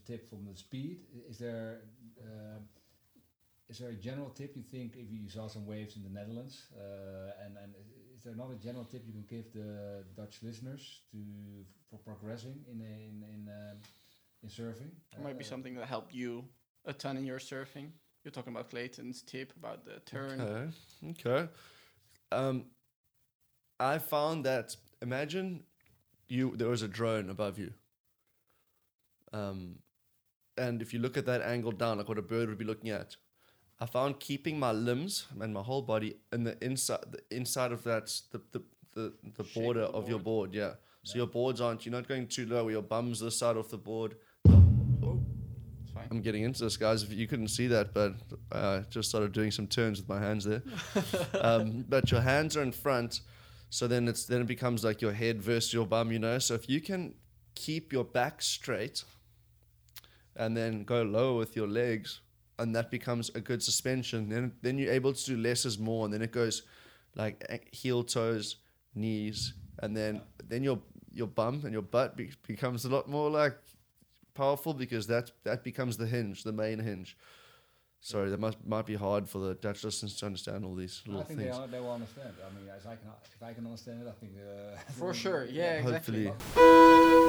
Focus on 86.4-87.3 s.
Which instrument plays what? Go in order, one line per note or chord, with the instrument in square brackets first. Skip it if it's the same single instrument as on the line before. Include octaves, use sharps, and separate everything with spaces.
[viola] E4 B4